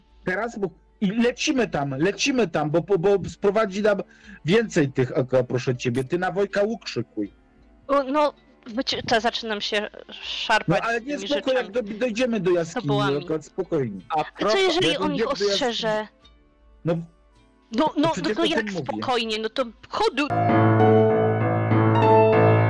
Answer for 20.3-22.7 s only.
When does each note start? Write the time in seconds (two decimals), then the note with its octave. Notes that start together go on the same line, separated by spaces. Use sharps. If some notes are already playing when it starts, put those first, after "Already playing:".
Already playing: A1 F5
20.49 A2
20.80 A3 F#5
21.10 A1
21.41 A1
21.71 A2
21.95 A#5
22.02 A3 A5
22.33 A1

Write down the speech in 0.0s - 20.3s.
teraz, bo i lecimy tam, lecimy tam, bo, bo, bo sprowadzi nam więcej tych, proszę ciebie. Ty na Wojka łuk szykuj. o, no, wyci- to zaczynam się No szarpać ale nie tymi spoko, jak rzeczami. do, dojdziemy do jaskini, Fabułami. oko, spokojnie. A A co jeżeli on ich ostrzeże? No, No, no, no przecież to o tym jak mówię. spokojnie, no to chodu,